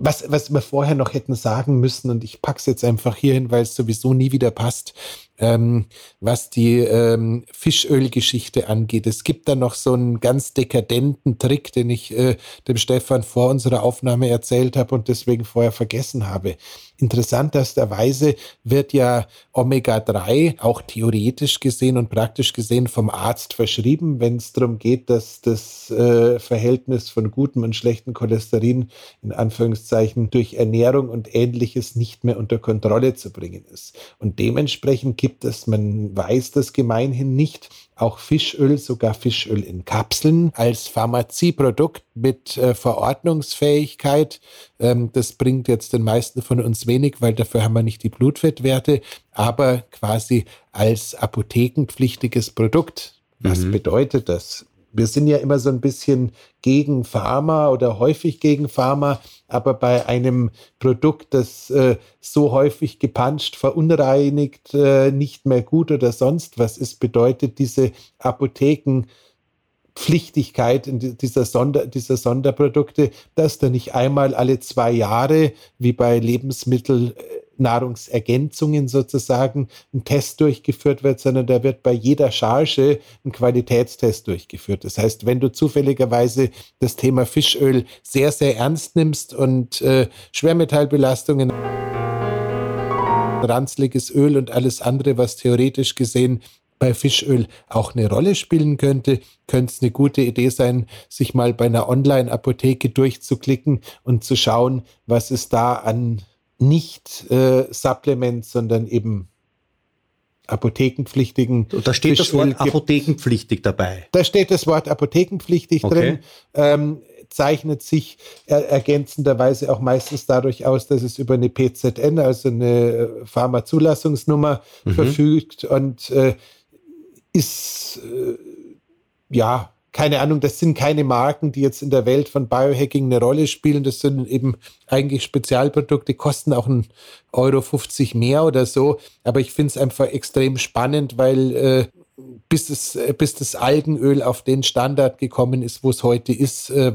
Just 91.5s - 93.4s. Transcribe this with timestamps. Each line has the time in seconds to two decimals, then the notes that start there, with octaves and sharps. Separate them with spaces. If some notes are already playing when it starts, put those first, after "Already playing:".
Already playing: A#2 G#3 B3
91.64 G4
91.93 A#2
92.21 G#3
92.49 B3
92.78 G4
92.91 C#6
92.98 B5
93.06 A#2 A#5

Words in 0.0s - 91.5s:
was, was wir vorher noch hätten sagen müssen, und ich pack's jetzt einfach hier hin, weil es sowieso nie wieder passt, ähm, was die ähm, Fischölgeschichte angeht. Es gibt da noch so einen ganz dekadenten Trick, den ich äh, dem Stefan vor unserer Aufnahme erzählt habe und deswegen vorher vergessen habe. Interessanterweise wird ja Omega-3 auch theoretisch gesehen und praktisch gesehen vom Arzt verschrieben, wenn es darum geht, dass das äh, Verhältnis von gutem und schlechtem Cholesterin in Anführungszeichen durch Ernährung und ähnliches nicht mehr unter Kontrolle zu bringen ist. Und dementsprechend gibt es, man weiß das gemeinhin nicht, auch Fischöl, sogar Fischöl in Kapseln als Pharmazieprodukt mit äh, Verordnungsfähigkeit. Ähm, das bringt jetzt den meisten von uns wenig, weil dafür haben wir nicht die Blutfettwerte, aber quasi als apothekenpflichtiges Produkt. Was mhm. bedeutet das? Wir sind ja immer so ein bisschen gegen Pharma oder häufig gegen Pharma, aber bei einem Produkt, das äh, so häufig gepanscht, verunreinigt, äh, nicht mehr gut oder sonst was ist, bedeutet diese Apothekenpflichtigkeit dieser, Sonder, dieser Sonderprodukte, dass da nicht einmal alle zwei Jahre, wie bei Lebensmitteln, äh, Nahrungsergänzungen sozusagen ein Test durchgeführt wird, sondern da wird bei jeder Charge ein Qualitätstest durchgeführt. Das heißt, wenn du zufälligerweise das Thema Fischöl sehr, sehr ernst nimmst und äh, Schwermetallbelastungen,